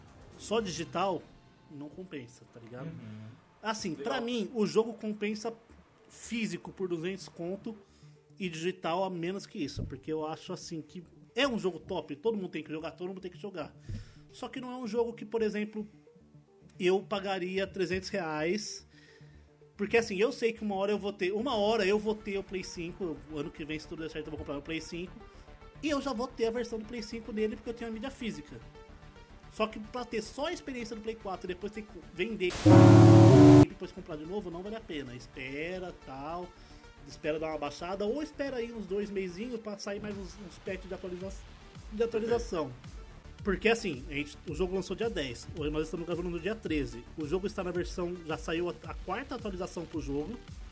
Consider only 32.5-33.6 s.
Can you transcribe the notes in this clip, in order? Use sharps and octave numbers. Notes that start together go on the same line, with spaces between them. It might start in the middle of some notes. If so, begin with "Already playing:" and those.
G#2
F#2 A2 D3 F#3
C3
G2 B2 D3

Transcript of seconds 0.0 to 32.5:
só digital, não compensa, tá ligado? Assim, pra mim, o jogo compensa físico por 200 conto e digital a menos que isso, porque eu acho assim que é um jogo top, todo mundo tem que jogar, todo mundo tem que jogar. Só que não é um jogo que, por exemplo, eu pagaria 300 reais. Porque assim, eu sei que uma hora eu vou ter. Uma hora eu vou ter o Play 5. O ano que vem, se tudo der certo, eu vou comprar o Play 5. E eu já vou ter a versão do Play 5 nele porque eu tenho a mídia física. Só que pra ter só a experiência do Play 4 e depois ter que vender